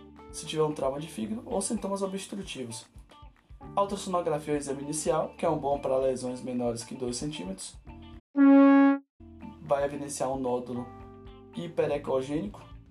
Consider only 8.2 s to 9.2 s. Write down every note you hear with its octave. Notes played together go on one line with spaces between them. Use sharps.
C#4